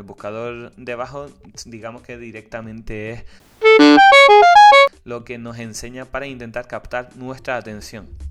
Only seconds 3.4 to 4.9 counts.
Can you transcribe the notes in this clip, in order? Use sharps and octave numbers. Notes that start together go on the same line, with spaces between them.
A4
D3
G5
C#5
G#4
F5
G#5
C#5